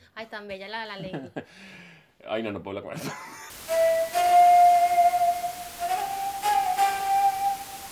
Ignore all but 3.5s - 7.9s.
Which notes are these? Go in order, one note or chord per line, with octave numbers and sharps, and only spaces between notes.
E5
F5
F5
F#5
G#5
G5
G#5
G5
F#5
G5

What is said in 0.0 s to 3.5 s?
Ay, tan bella la, la Lady. Ay, no, no puedo hablar con eso.